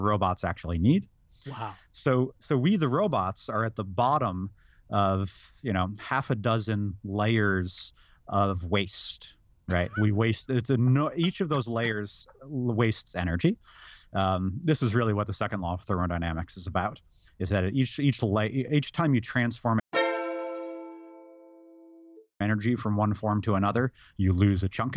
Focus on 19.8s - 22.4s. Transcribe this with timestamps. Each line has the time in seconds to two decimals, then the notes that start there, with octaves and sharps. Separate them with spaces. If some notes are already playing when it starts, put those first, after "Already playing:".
19.93 E4 A4 C5